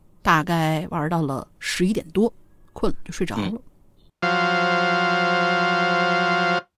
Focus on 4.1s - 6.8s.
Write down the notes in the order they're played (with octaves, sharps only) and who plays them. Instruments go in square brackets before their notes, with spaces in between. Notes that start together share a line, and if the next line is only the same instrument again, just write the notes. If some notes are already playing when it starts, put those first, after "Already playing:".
[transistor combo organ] F3 F#3 C5 F5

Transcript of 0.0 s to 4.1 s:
大概玩到了十一点多，困了就睡着了。